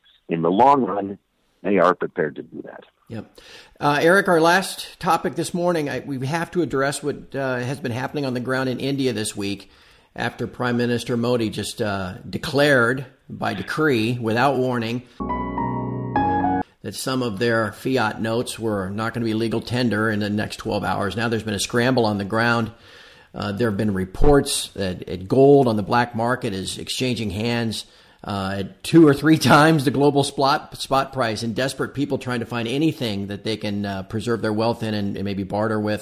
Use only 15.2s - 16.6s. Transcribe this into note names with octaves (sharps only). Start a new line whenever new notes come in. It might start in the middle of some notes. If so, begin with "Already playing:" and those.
Already playing: B1 B2 G#3 C#4 C#6
B5
B1 B2 G#3 C#4 A#5
F#2 E3 A#3 C#4 G#5
G#5
F#5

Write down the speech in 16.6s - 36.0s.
that some of their fiat notes were not going to be legal tender in the next 12 hours. Now there's been a scramble on the ground. Uh, there have been reports that gold on the black market is exchanging hands uh, two or three times the global spot spot price, and desperate people trying to find anything that they can uh, preserve their wealth in and, and, maybe barter with